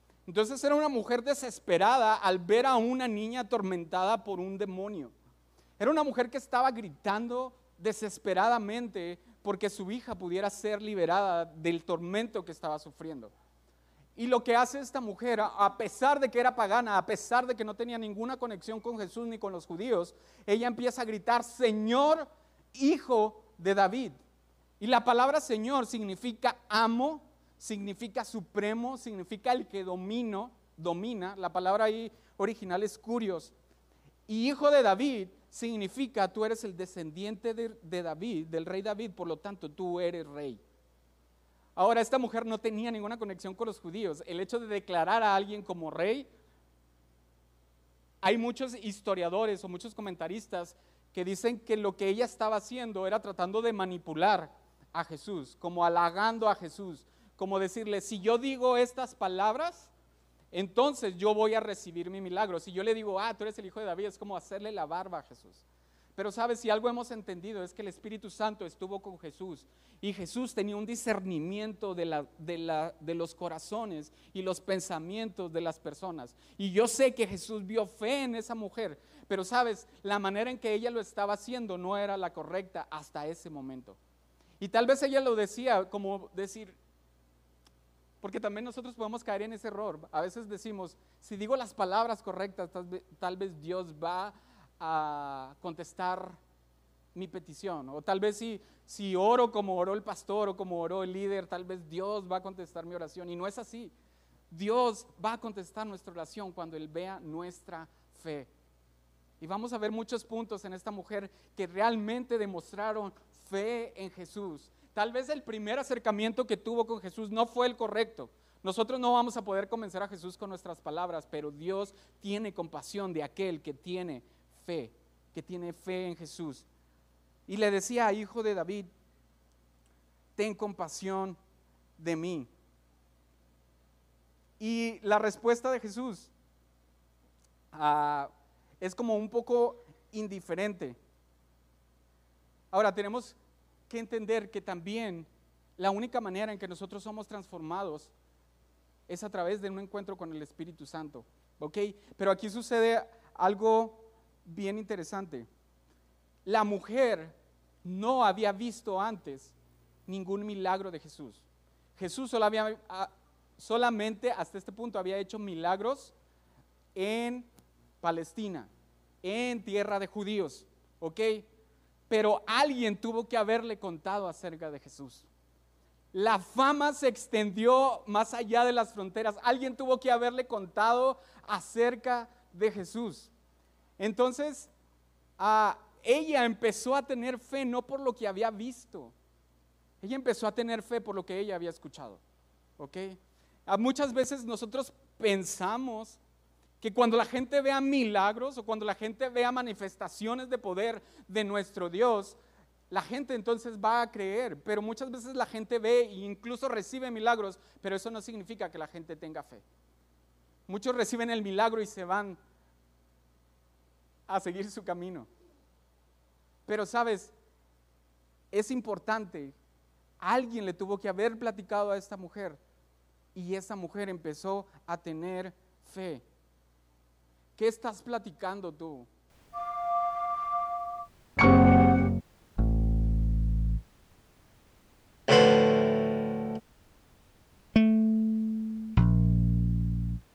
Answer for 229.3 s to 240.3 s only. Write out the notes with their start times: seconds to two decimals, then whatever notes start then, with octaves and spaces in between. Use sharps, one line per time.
229.54 F5 D6
231.39 F#1 C4 G4 F#5 C#6 C#7
232.59 A1
235.28 D2 A2 D3 F3 B4 C6
237.76 A3
238.97 A#1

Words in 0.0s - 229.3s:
Entonces era una mujer desesperada al ver a una niña atormentada por un demonio. Era una mujer que estaba gritando desesperadamente porque su hija pudiera ser liberada del tormento que estaba sufriendo. Y lo que hace esta mujer, a pesar de que era pagana, a pesar de que no tenía ninguna conexión con Jesús ni con los judíos, ella empieza a gritar, Señor, hijo de David. Y la palabra Señor significa amo, significa supremo, significa el que domino, domina. La palabra ahí original es curios. Y hijo de David significa tú eres el descendiente de, David, del rey David, por lo tanto tú eres rey. Ahora, esta mujer no tenía ninguna conexión con los judíos. El hecho de declarar a alguien como rey, hay muchos historiadores o muchos comentaristas que dicen que lo que ella estaba haciendo era tratando de manipular a Jesús, como halagando a Jesús, como decirle, si yo digo estas palabras, entonces yo voy a recibir mi milagro. Si yo le digo, ah, tú eres el hijo de David, es como hacerle la barba a Jesús. Pero sabes, si algo hemos entendido es que el Espíritu Santo estuvo con Jesús y Jesús tenía un discernimiento de, la, de, la, de, los corazones y los pensamientos de las personas. Y yo sé que Jesús vio fe en esa mujer, pero sabes, la manera en que ella lo estaba haciendo no era la correcta hasta ese momento. Y tal vez ella lo decía como decir, porque también nosotros podemos caer en ese error. A veces decimos, si digo las palabras correctas, tal vez, Dios va a contestar mi petición. O tal vez si, si oro como oró el pastor o como oró el líder, tal vez Dios va a contestar mi oración. Y no es así. Dios va a contestar nuestra oración cuando Él vea nuestra fe. Y vamos a ver muchos puntos en esta mujer que realmente demostraron fe en Jesús. Tal vez el primer acercamiento que tuvo con Jesús no fue el correcto. Nosotros no vamos a poder convencer a Jesús con nuestras palabras, pero Dios tiene compasión de aquel que tiene fe, que tiene fe en Jesús. Y le decía, hijo de David, ten compasión de mí. Y la respuesta de Jesús ah, es como un poco indiferente. Ahora tenemos que entender que también la única manera en que nosotros somos transformados es a través de un encuentro con el Espíritu Santo. ¿Ok? Pero aquí sucede algo bien interesante. La mujer no había visto antes ningún milagro de Jesús. Jesús ah, solamente hasta este punto había hecho milagros en Palestina, en tierra de judíos. ¿Ok? pero alguien tuvo que haberle contado acerca de Jesús. La fama se extendió más allá de las fronteras. Alguien tuvo que haberle contado acerca de Jesús. Entonces, ella empezó a tener fe no por lo que había visto. Ella empezó a tener fe por lo que ella había escuchado. ¿Ok? muchas veces nosotros pensamos que cuando la gente vea milagros o cuando la gente vea manifestaciones de poder de nuestro Dios, la gente entonces va a creer, pero muchas veces la gente ve e incluso recibe milagros, pero eso no significa que la gente tenga fe. Muchos reciben el milagro y se van a seguir su camino. Pero sabes, es importante, alguien le tuvo que haber platicado a esta mujer y esa mujer empezó a tener fe. ¿Qué estás platicando tú